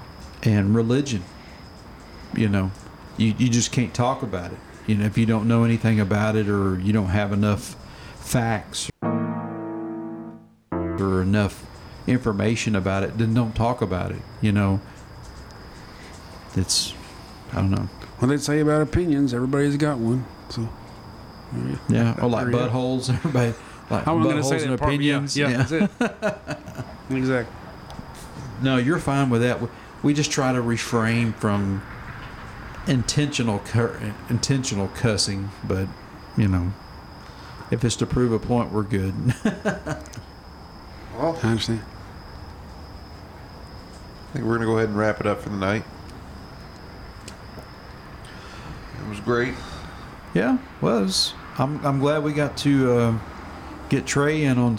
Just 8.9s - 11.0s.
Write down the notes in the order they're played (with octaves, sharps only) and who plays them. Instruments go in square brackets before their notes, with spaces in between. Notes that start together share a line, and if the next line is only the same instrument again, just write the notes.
[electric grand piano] A2 E3 A#3 D#5 C#6
F2 E4